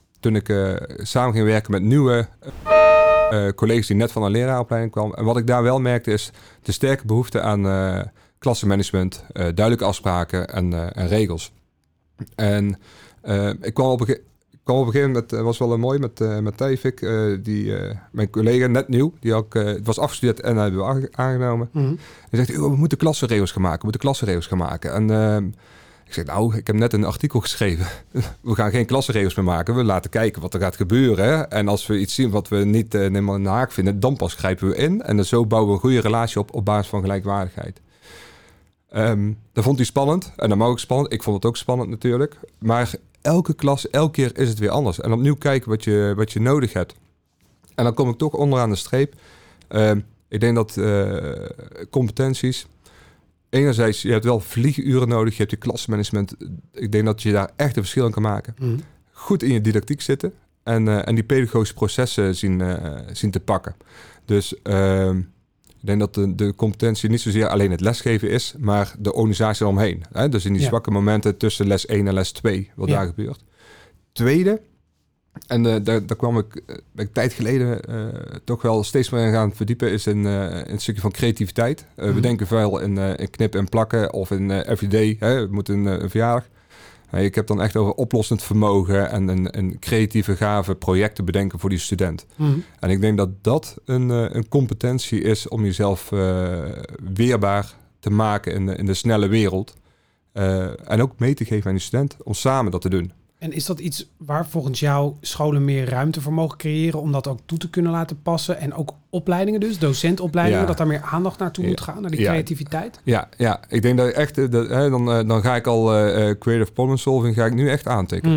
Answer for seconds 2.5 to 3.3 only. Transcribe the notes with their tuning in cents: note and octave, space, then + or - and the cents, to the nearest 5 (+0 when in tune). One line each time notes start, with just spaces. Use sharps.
A4 +25 D#5 +0